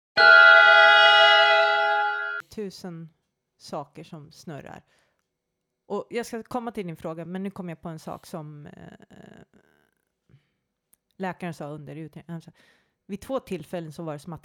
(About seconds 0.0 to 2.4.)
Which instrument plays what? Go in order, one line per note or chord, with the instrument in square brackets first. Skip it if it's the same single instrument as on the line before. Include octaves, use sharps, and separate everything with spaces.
[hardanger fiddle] G#4 [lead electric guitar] E5 [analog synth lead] G#5 [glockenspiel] F6 F#6